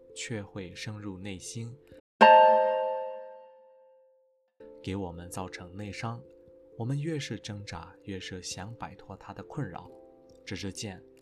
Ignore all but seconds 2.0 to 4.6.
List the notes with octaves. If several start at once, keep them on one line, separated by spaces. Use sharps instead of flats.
C5 D#5 A5 A#5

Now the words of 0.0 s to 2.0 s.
却会深入内心，